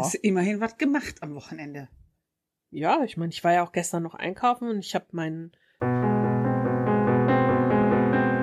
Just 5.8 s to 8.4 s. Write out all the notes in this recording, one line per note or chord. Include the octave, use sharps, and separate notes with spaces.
B2
G#3
B2
C4
B2
G#3
B2
C4
B2
G#3
B2
C4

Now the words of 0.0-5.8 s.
Hast immerhin was gemacht am Wochenende. Ja, ich meine, ich war ja auch gestern noch einkaufen und ich habe mein,